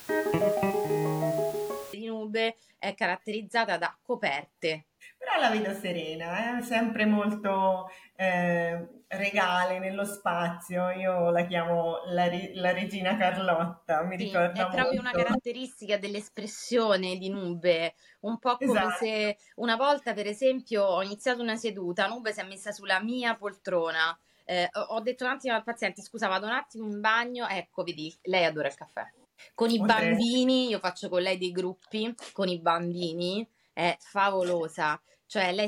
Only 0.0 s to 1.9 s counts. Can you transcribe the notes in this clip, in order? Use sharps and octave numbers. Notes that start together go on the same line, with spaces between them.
D#4 G#4
G#4
E3
G3 D#5
G5
G3
G#4
D#3 G#4
C#5
E5
G#4
G#4
C#5